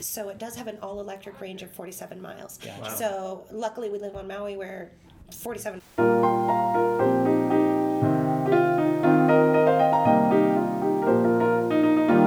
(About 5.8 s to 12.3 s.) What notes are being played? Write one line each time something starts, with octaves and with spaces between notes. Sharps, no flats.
A#2 G3 A#3 F4 A#4
G5 C6
F5 A#5
F4 A#4
A#2 F3 C4 G4 C5
D#4 G4
D#4 G4
C3 D#3 C4
G4
F4
D#4
D#3 C4 F4
A#4 D#5
A#4 D#5
C5 F5
D#5 G5
F5 A#5
C3 D#3 G3 A#3 D#5 G5
D#4 G4
F4
D#4 G4
A#4
A#2 F3 A#3 G4 C5
F4 A#4
F4 A#4
D#4
D#4
D#4
D#3 G3 A#3 F4